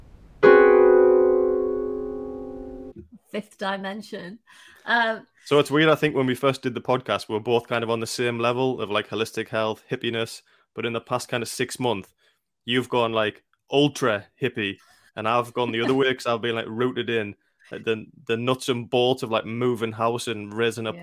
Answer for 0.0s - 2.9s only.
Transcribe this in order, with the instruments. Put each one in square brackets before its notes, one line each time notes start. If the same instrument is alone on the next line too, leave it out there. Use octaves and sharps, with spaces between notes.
[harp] C4 C#4 F#4 G#4 B4